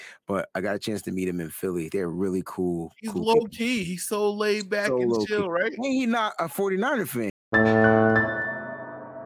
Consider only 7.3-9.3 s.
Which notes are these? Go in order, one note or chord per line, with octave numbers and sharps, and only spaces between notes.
A2 A6
F#6
A6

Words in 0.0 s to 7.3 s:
but I got a chance to meet him in Philly. They're really cool. He's cool low people. key. He's so laid back So and chill, right? Hey, he not a 49er fan.